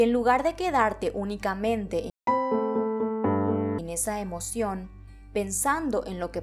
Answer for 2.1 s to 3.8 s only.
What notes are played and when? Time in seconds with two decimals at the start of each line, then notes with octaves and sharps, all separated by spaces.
2.27 C4 B5
2.51 A3
2.75 A3
3.00 A3
3.24 G2
3.48 A3